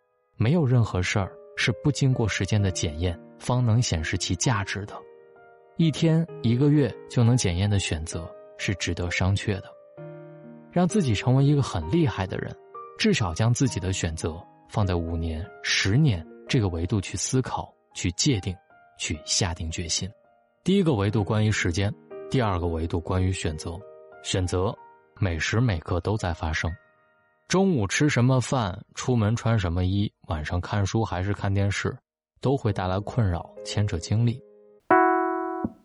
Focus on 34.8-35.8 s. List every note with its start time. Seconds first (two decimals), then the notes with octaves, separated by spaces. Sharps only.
34.91 E4 F#4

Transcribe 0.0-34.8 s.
没有任何事儿是不经过时间的检验方能显示其价值的。一天、一个月就能检验的选择是值得商榷的。让自己成为一个很厉害的人，至少将自己的选择放在五年、十年。这个维度去思考、去界定、去下定决心。第一个维度关于时间，第二个维度关于选择。选择每时每刻都在发生。中午吃什么饭，出门穿什么衣，晚上看书还是看电视，都会带来困扰，牵扯精力。